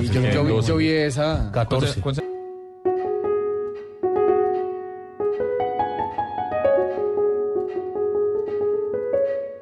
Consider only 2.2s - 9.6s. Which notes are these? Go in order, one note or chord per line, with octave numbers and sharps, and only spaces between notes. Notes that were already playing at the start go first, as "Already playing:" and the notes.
Already playing: F#4
F#4
G#4
G#4
F#4
G#4
F#4
G#4
B4
F#5
G#5
A5
G#5
F#5
D#5
C#5
F#4
G#4
G#4
F#4
F#4
G#4
G#4
A4
G#4
G#4
A4
B4
C#5